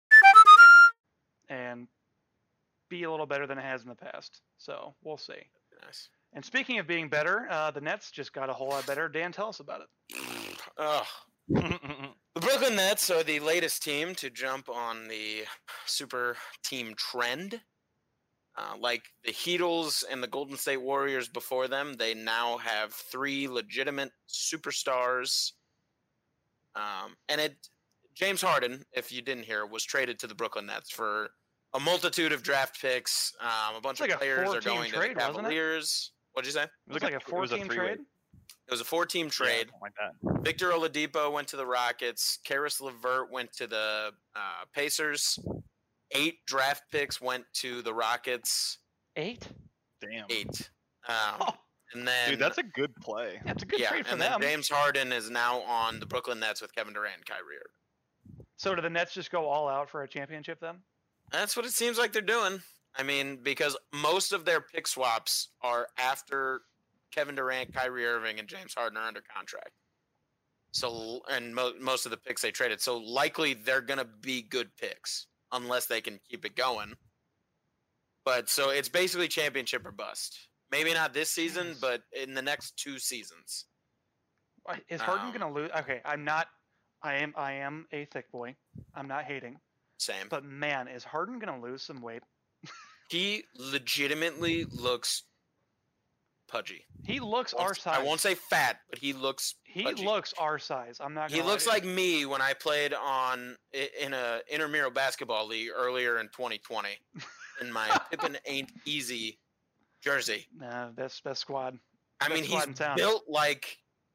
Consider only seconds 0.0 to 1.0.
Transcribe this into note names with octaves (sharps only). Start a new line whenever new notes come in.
A6
G5
E6
D#6
F6